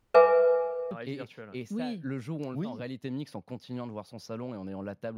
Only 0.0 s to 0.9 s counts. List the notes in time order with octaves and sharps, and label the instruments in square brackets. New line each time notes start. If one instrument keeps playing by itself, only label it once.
[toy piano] A#4 B4 E5 G#5 D6